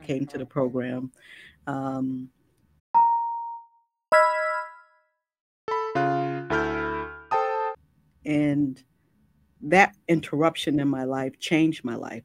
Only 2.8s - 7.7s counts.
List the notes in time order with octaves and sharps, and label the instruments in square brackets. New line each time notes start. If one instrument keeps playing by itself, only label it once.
[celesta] A#5
[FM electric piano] D#5 B5 E6 F6 G#6 B6
[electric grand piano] A4 B5
C#3 F4 F5 F#6
D2 E4 A4 B5 F6 G6
A4 C5 G5 A5 D#6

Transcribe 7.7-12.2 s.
and that interruption in my life changed my life.